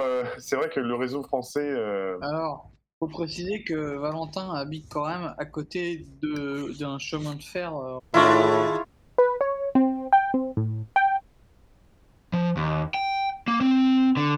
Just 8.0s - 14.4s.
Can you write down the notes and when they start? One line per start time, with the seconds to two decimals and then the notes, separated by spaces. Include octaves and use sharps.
8.14 A2 D#3 G#3 D4 E4 F4 C#5
9.18 B4
9.41 C#5
9.75 C4
10.13 G5
10.34 C4
10.57 A2
10.96 G5
12.33 F3
12.57 D#2
12.94 G5
13.48 A#3
13.61 C4
14.17 D3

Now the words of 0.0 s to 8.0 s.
euh, c'est vrai que le réseau français. euh, Alors, faut préciser que Valentin habite quand même à côté de- d'un chemin de fer euh,